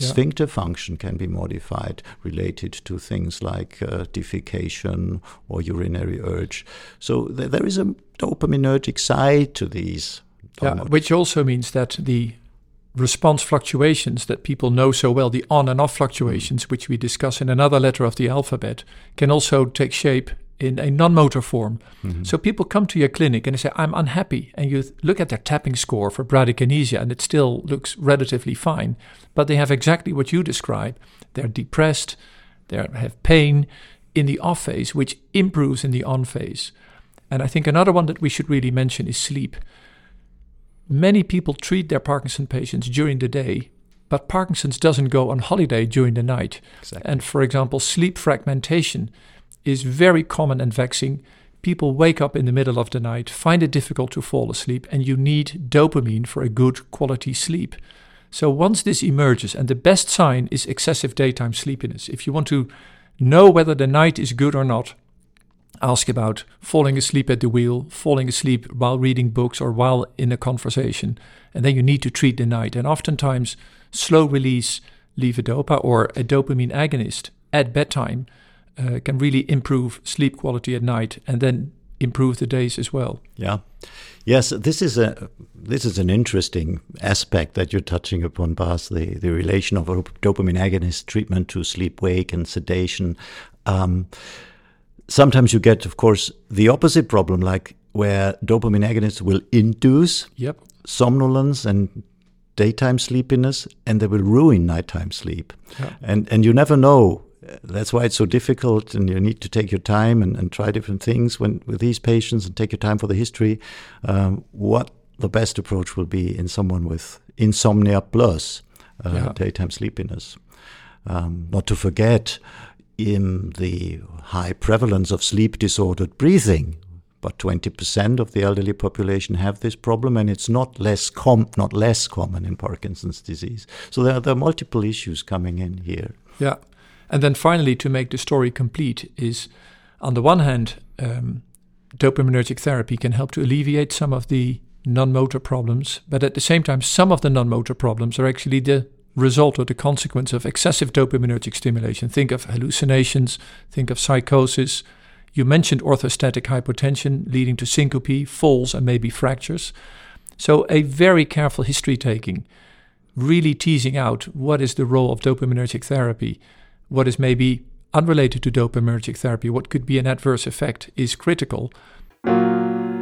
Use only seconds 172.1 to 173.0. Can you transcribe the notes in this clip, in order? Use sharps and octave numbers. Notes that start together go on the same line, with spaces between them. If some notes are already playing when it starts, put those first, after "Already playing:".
A#2 F#3 A#3 F4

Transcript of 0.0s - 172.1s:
Yeah. Sphincter function can be modified, related to things like uh, defecation or urinary urge. So th- there is a dopaminergic side to these. Yeah, which also means that the response fluctuations that people know so well, the on and off fluctuations, mm. which we discuss in another letter of the alphabet, can also take shape in a non motor form. Mm-hmm. So people come to your clinic and they say, I'm unhappy. And you th- look at their tapping score for bradykinesia and it still looks relatively fine. But they have exactly what you describe. They're depressed, they have pain in the off phase, which improves in the on phase. And I think another one that we should really mention is sleep. Many people treat their Parkinson patients during the day, but Parkinson's doesn't go on holiday during the night. Exactly. And for example, sleep fragmentation is very common and vexing. People wake up in the middle of the night, find it difficult to fall asleep, and you need dopamine for a good quality sleep. So once this emerges, and the best sign is excessive daytime sleepiness. If you want to know whether the night is good or not, ask about falling asleep at the wheel, falling asleep while reading books or while in a conversation, and then you need to treat the night. And oftentimes, slow release levodopa or a dopamine agonist at bedtime uh, can really improve sleep quality at night and then improve the days as well. Yeah. Yes, this is a this is an interesting aspect that you're touching upon, Bas, the, the relation of dopamine agonist treatment to sleep wake and sedation. Um, sometimes you get, of course, the opposite problem, like where dopamine agonists will induce Yep. somnolence and daytime sleepiness, and they will ruin nighttime sleep. Yeah. And and you never know. That's why it's so difficult, and you need to take your time and, and try different things when with these patients, and take your time for the history. Um, what the best approach will be in someone with insomnia plus uh, Yeah. daytime sleepiness. Um, not to forget, in the high prevalence of sleep disordered breathing, but 20% of the elderly population have this problem, and it's not less com- not less common in Parkinson's disease. So there are, there are multiple issues coming in here. Yeah. And then finally, to make the story complete, is on the one hand, um, dopaminergic therapy can help to alleviate some of the non motor problems, but at the same time, some of the non motor problems are actually the result or the consequence of excessive dopaminergic stimulation. Think of hallucinations, think of psychosis. You mentioned orthostatic hypotension leading to syncope, falls, and maybe fractures. So, a very careful history taking, really teasing out what is the role of dopaminergic therapy, what is maybe unrelated to dopaminergic therapy, what could be an adverse effect, is critical.